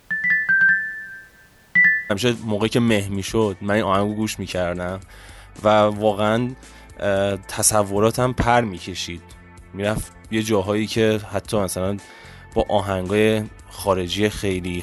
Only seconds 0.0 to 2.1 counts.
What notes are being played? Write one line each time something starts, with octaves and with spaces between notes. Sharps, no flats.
A6
B6
A6
G6
G6
A6
B6
A6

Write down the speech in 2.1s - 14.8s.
همیشه موقعی که مه می‌شد من این آهنگو گوش می‌کردم و واقعا تصوراتم پر می‌کشید. می‌رفت یه جاهایی که حتی مثلا با آهنگای خارجی خیلی